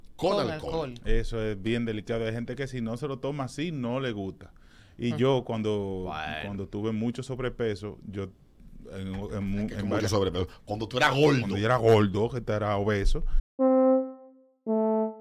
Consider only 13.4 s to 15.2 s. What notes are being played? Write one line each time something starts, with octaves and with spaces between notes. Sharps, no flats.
C4
A3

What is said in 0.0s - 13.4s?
con, Con alcohol. alcohol. Eso es bien delicado. Hay gente que si no se lo toma así, no le gusta. Y yo cuando, cuando tuve mucho sobrepeso, yo en, en varias- sobrepeso. Cuando tú eras gordo. cuando yo era gordo, que era obeso,